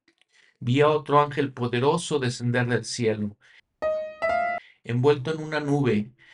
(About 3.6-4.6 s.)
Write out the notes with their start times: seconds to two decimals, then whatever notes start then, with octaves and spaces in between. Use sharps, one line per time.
3.82 D#5
4.22 E5
4.29 F5